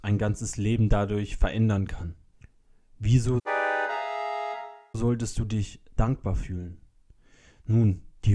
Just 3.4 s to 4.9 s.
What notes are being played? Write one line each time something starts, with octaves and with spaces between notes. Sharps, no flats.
D#4 G4 G#4 B4 D5
G#4 E5 F5 A#5